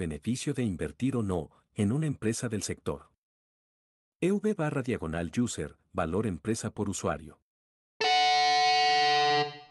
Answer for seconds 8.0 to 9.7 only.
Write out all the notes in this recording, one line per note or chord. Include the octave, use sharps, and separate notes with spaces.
A4 F#5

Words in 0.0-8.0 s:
beneficio de invertir o no en una empresa del sector. EV barra diagonal user, valor empresa por usuario.